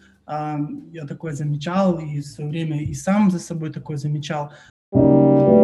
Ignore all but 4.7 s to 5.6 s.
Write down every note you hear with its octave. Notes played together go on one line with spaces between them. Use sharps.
C#3 F#3 G3 A#3 D#4
F#3 A3 D4 F#4 B4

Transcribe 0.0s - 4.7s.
А, я такое замечал и в свое время и сам за собой такое замечал.